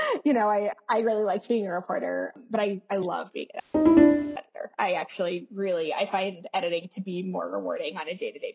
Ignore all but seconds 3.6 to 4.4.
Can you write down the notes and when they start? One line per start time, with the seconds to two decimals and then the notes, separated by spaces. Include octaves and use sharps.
3.74 D#4
3.85 E4
3.97 D4